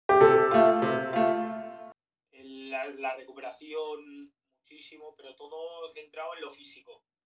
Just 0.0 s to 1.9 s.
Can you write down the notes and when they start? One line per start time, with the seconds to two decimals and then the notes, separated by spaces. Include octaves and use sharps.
0.09 G4
0.21 C3 A4
0.51 A3 F4
0.82 C3
1.13 A3 F4